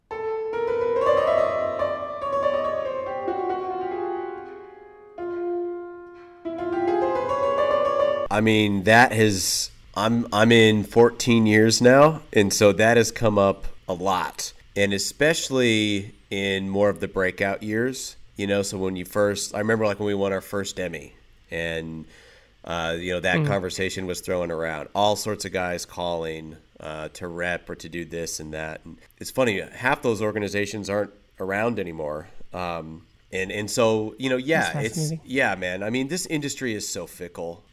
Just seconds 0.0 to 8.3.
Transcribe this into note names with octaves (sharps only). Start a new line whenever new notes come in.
A4
A#4
B4
B4
C5
C#5
D5
D#5
E5
D#5
D5
C#5
C#5
D5
D#5
C#5
C5
G4
F#4
F#4
F4
G4
G#4
F4
E4
F4
G4
G#4
C5
B4
C#5
C#5
D5
D5
C#5
D5